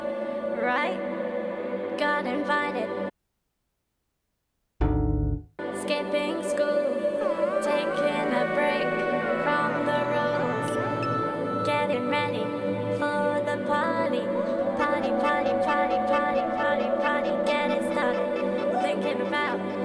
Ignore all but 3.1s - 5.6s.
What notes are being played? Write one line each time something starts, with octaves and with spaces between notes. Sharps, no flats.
G#1 D2 D3 D#3